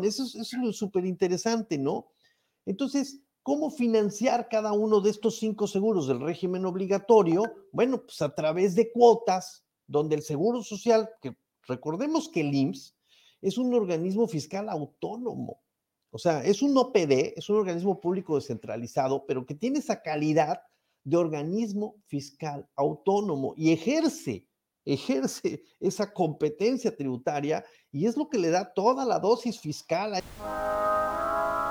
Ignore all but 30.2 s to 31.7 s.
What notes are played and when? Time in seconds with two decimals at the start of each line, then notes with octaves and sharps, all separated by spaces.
30.39 G#3 C4 D#4
31.09 G#3 C#4 E4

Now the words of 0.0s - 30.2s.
Eso es, súper interesante, ¿no? Entonces, ¿cómo financiar cada uno de estos cinco seguros del régimen obligatorio? Bueno, pues a través de cuotas, donde el Seguro Social, que recordemos que el IMSS es un organismo fiscal autónomo. O sea, es un OPD, es un organismo público descentralizado, pero que tiene esa calidad de organismo fiscal autónomo y ejerce ejerce esa competencia tributaria y es lo que le da toda la dosis fiscal a